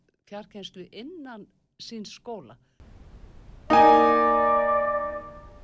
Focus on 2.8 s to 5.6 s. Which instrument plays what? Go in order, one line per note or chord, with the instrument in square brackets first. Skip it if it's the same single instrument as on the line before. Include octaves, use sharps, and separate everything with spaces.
[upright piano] A#3 G#5 [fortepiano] D#4 [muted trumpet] D5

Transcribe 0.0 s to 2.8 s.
fjarkennslu innan sín skóla.